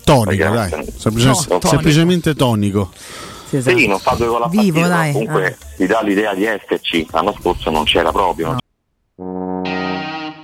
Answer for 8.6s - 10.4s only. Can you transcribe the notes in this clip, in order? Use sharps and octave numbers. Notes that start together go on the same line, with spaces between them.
F#2
D#3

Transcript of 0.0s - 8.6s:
Tonico, dai. Perché- Semplice- No, tonico. semplicemente tonico. Sì, esatto. sì, non fa due gol a Vivo, partita, dai, comunque eh. ti dà l'idea di esserci. L'anno scorso non c'era proprio, non No.